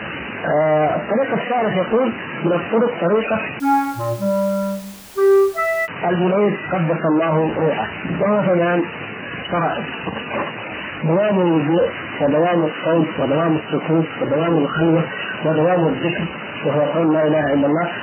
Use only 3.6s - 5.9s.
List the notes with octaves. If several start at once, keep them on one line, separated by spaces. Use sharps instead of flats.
C#4
A#2
G3
G4
E5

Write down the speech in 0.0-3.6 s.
آه الطريق الثالث يقول من الطرق طريقة